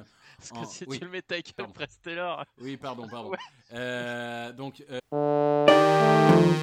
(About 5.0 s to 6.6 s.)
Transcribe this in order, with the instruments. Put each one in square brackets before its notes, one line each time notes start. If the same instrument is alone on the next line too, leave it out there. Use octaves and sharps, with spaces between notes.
[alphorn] D3
[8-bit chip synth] D#3 [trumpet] G4 [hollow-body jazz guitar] D5
[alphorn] A3
[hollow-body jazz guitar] F2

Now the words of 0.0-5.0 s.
Parce que en- si oui. tu le mets tackle Pardon. Prestelor, Oui, pardon, pardon. Ouais. Donc